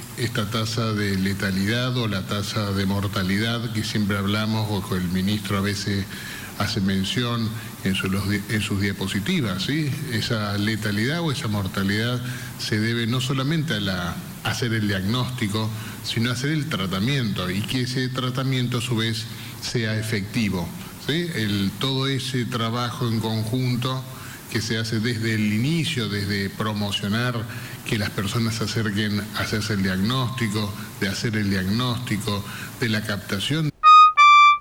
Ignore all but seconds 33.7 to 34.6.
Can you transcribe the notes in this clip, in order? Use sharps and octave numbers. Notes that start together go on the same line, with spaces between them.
D#6
D6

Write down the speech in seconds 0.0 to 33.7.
esta tasa de letalidad o la tasa de mortalidad que siempre hablamos o que el ministro a veces hace mención en, en sus diapositivas. ¿sí? Esa letalidad o esa mortalidad se debe no solamente a la, hacer el diagnóstico, sino hacer el tratamiento y que ese tratamiento a su vez sea efectivo. ¿sí? El, todo ese trabajo en conjunto que se hace desde el inicio, desde promocionar que las personas se acerquen a hacerse el diagnóstico, de hacer el diagnóstico, de la captación